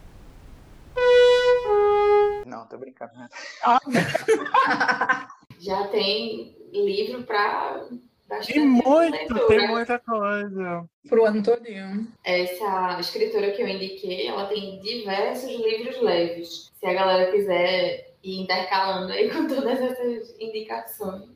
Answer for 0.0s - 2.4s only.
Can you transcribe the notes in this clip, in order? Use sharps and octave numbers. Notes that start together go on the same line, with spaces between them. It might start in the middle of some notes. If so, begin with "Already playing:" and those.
B4
G#4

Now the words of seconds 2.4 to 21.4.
Não, tô brincando. né? Já tem livro para bastante Tem muito, tem muita coisa. Pro ano todinho. Essa escritora que eu indiquei, ela tem diversos livros leves. Se a galera quiser ir intercalando aí com todas essas indicações,